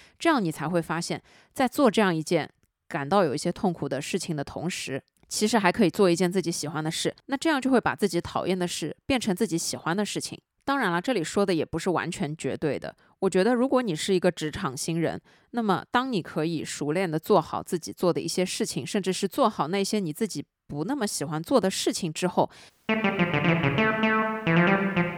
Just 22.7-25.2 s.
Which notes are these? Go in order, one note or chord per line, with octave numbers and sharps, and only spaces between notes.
A3
G3
F3
D3
F3
E3
C#3
A3
A3
E3
F3
G3
F3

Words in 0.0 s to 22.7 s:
这样你才会发现，在做这样一件感到有一些痛苦的事情的同时，其实还可以做一件自己喜欢的事。那这样就会把自己讨厌的事变成自己喜欢的事情。当然了，这里说的也不是完全绝对的。我觉得，如果你是一个职场新人，那么当你可以熟练的做好自己做的一些事情，甚至是做好那些你自己。不那么喜欢做的事情之后，